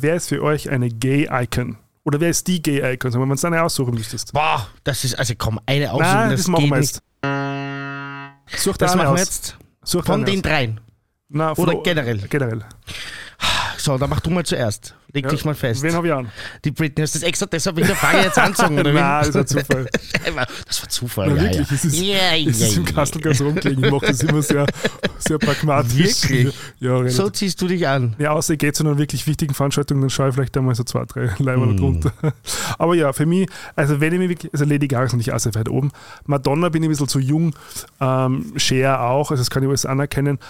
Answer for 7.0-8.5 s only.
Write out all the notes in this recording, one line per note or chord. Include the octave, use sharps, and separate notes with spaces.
C#3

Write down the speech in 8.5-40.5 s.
jetzt. Such Das machen wir jetzt Such von den dreien. Na, Oder generell. Generell. So, dann mach du mal zuerst. Leg Ja, dich mal fest. Wen habe ich an? Die Britney, hast du das extra deshalb in der Frage jetzt anzogen? Oder? Nein, das war Zufall. Das war Zufall, Na, ja, wirklich, ja. es ist, ja, es ist im. Kastel ganz rumgelegen. Ich mache das immer sehr, sehr pragmatisch. Wirklich? Ja, relativ. So ziehst du dich an. Ja, außer ich gehe zu einer wirklich wichtigen Veranstaltung, dann schaue ich vielleicht einmal so zwei, drei Leiber Hm. drunter. Aber ja, für mich, also wenn ich mich wirklich, also Lady Gaga ist auch sehr weit oben. Madonna bin ich ein bisschen zu jung, ähm, Cher auch, also das kann ich alles anerkennen.